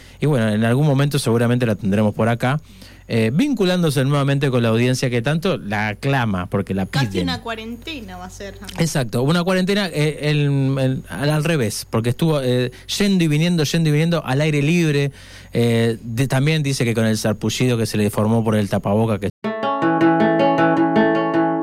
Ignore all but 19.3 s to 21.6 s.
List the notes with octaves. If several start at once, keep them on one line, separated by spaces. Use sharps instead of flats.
A3
C#4
E3
E3
A3
C#4
E3
E3
A3
C#4
E3